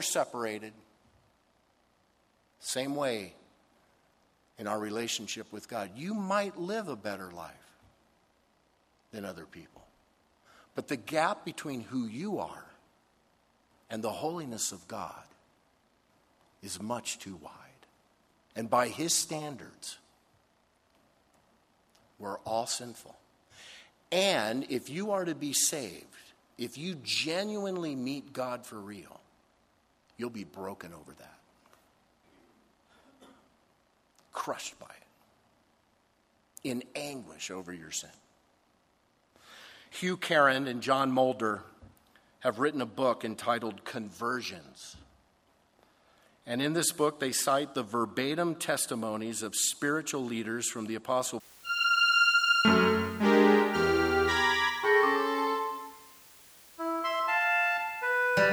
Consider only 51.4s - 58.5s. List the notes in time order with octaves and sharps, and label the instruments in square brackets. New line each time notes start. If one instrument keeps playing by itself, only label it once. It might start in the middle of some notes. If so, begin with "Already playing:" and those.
[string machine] F6
[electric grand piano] F#2 A3
[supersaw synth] G#3 D4 G4 A#4
E2 G4 F6
A#5 B5 D6 G#6 A#6 B6
[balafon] G#4 [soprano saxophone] A4 [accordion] G5 B5 C#6 [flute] A#6
[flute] C#4 [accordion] C6 [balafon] D6
[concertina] E4
E5 C6
F5 A5
B4
[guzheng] G3